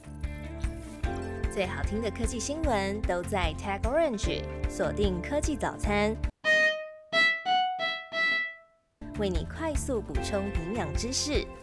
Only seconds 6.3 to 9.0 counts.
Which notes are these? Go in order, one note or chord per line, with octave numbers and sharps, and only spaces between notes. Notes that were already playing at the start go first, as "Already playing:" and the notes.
D#5
E5
F#5
E5
E5